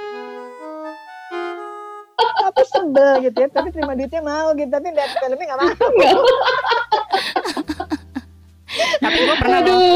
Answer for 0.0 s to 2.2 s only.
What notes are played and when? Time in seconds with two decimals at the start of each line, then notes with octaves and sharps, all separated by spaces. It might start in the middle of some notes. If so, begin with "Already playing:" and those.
Already playing: G#4
0.12 B3
0.35 B4
0.60 D#4
0.84 A5
1.07 F#5
1.32 F4 G#4
1.56 G#4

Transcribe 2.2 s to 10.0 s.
tapi sebel gitu ya. Tapi terima duitnya mau gitu. Tapi lihat filmnya gak mau tapi gue pernah loh